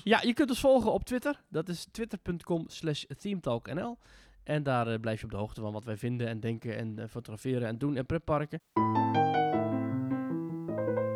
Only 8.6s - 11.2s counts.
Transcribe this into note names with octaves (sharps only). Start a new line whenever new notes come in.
A2 B5
C4 A5
D#3 G5
D#3 F#5
A2 E5
C4
C3
C4
E3
E3
A2 D#5
C5
A2 B4
C5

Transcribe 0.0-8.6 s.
Ja, je kunt ons volgen op Twitter. Dat is twitter.com slash themetalknl. En daar eh, blijf je op de hoogte van wat wij vinden en denken en eh, fotograferen en doen en pretparken.